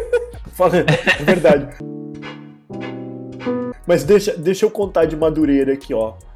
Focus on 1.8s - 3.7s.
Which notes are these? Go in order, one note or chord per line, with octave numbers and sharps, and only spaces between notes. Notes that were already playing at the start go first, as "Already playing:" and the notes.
Already playing: D3 A3 E4
B2 G3 C4 E4
B3